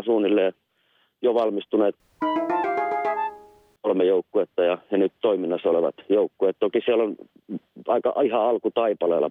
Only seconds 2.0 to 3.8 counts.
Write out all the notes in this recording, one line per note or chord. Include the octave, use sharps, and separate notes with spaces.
D#4 B5
E4
F4 A5
G4 F5
G#4
G#4
G#4 E5
A5